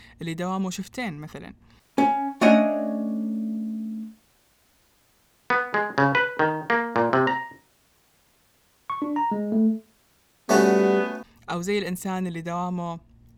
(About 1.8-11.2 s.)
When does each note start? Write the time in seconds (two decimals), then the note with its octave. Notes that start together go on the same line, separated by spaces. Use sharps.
1.98 C#4
2.41 A3 C#4 D4 C#5 D#5 F#5
5.50 B3
5.74 G#3
5.98 C#3
6.15 B4
6.39 D#3
6.70 A#3
6.96 A#2
7.13 C3
7.27 A#5
8.90 C#6
9.02 D4
9.16 A#5
9.31 G#3
9.52 A3
10.49 G3 A3 B3 C#4 F#4